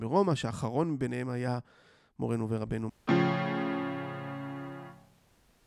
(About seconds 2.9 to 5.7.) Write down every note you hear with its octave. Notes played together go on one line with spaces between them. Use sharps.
A2 C#3 F3